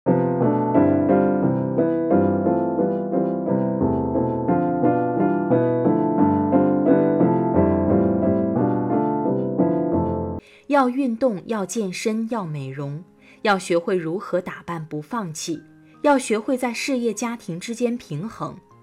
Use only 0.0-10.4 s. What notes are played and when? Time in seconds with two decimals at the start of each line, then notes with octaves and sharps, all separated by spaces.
0.06 C3 F3 B3
0.40 B2 A3 D4
0.74 G2 D3 G3 C4 E4
1.08 D3 G3 C4 F4
1.42 C3 E3 G3
1.76 E3 B3 E4
2.10 G2 E3 G3 C4 F4
2.44 E3 A3 C4 F4
2.78 E3 G3 B3 F4
3.12 E3 G3 C4 F4
3.46 C3 G3 B3 E4
3.80 E2 C3 E3 A3 C4
4.14 B2 A3 C4 E4
4.48 D3 F3 C4 F4
4.82 B2 B3 D4 F4
5.16 E3 G3 D4 F4
5.50 B2 B3 E4
5.84 D3 F3 A3 E4
6.18 G2 D3 A3
6.52 D3 G3 C4 F4
6.86 D3 G3 B3 E4
7.20 C3 F3 A3 E4
7.54 F2 D3 G3 C4 E4
7.88 A2 E3 G3 C4 F4
8.22 A2 G3 C4 E4
8.56 B2 G3 D4 F4
8.90 D3 A3 D4 F4
9.24 C3 G3 B3 E4
9.58 D3 F3 B3 E4
9.92 F2 C3 E3 A3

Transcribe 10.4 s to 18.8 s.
要运动，要健身，要美容，要学会如何打扮不放弃，要学会在事业家庭之间平衡。